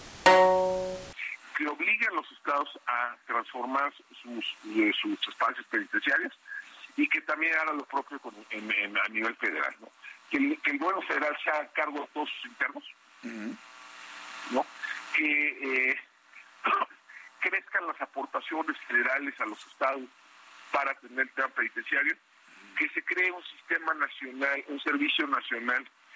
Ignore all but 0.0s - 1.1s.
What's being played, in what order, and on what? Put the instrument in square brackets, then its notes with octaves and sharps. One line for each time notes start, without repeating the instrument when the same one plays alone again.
[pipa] F#3